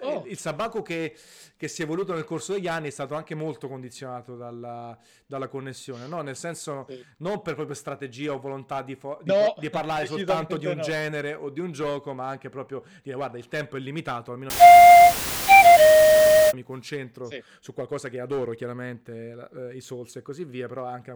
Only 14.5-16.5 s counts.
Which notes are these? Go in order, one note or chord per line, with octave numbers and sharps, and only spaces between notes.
F5
G5
F5
D#5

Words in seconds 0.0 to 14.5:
oh. il, il Sabaco che, che, si è evoluto nel corso degli anni è stato anche molto condizionato dalla, dalla connessione, no? Nel senso, sì. non per proprio strategia o volontà di, fo- di, no, di parlare soltanto di un no. genere o di un gioco, ma anche proprio dire guarda il tempo è limitato, almeno